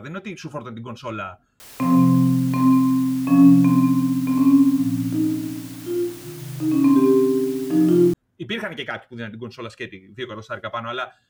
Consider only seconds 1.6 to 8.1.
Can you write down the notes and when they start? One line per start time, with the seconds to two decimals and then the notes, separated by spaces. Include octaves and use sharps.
1.80 C3 F3 C4
2.54 C4
3.27 C3 F3 C#4
3.65 C4
4.27 C4
4.37 C#4
4.75 A#2 F3
5.13 D#4
5.86 F4
6.22 C3 D#3
6.60 D#4
6.71 C#4
6.84 C4
6.96 G4
7.70 F3 D#4
7.74 C3
7.89 F4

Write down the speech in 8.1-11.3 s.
Υπήρχαν και κάποιοι που δίνανε την κονσόλα σκέτη 2 εκατοστάρικα πάνω, αλλά